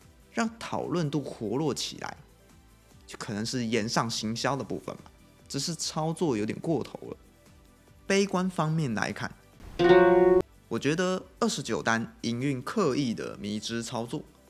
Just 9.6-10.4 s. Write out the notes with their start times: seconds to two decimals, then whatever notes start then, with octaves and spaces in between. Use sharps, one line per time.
9.79 F3
9.84 F#4
9.89 F#3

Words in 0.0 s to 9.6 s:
让讨论度活络起来，就可能是延上行销的部分吧。只是操作有点过头了。悲观方面来看，